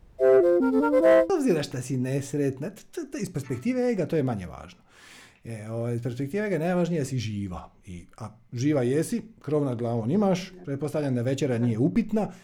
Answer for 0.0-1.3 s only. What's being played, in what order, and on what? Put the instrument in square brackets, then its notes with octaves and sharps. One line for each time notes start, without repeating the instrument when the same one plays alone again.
[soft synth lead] G4 [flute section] C5 E5
[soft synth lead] F4 [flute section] C5
[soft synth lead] C4 [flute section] A#4
[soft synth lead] C4 [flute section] A4
[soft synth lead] D4 [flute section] A#4
[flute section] C5
[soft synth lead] E4 [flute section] C5 E5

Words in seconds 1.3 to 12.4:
obzira što si nesretna, iz perspektive ega to je manje važno. E, iz perspektive ega najvažnije je da si živa. I, a živa jesi, krov nad glavom imaš, pretpostavljam da večera nije upitna